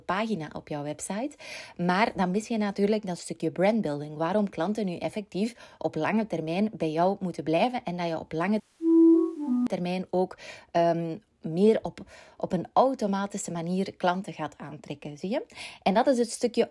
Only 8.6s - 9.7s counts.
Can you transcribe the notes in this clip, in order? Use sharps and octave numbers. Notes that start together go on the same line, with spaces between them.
E4
F#4
D4
B3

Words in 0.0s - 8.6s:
pagina op jouw website. Maar dan mis je natuurlijk dat stukje brandbuilding. Waarom klanten nu effectief op lange termijn bij jou moeten blijven en dat je op lange